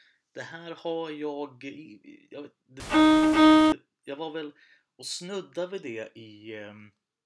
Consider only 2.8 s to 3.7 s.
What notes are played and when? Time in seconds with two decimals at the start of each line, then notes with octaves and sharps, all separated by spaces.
2.90 D#4
3.34 D#4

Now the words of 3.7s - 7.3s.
jag var väl och snuddade vid det i ehm,